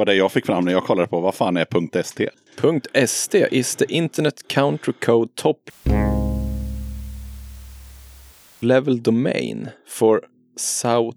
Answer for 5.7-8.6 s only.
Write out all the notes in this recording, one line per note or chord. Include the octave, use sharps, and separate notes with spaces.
C2 G#2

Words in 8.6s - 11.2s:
level domain for Sao